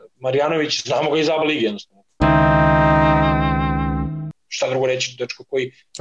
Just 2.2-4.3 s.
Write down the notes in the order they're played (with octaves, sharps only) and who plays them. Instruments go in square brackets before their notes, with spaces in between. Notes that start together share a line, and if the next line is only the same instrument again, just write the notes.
[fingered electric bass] C#2 [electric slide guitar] D#3 E4 [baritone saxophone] C4 [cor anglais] D#4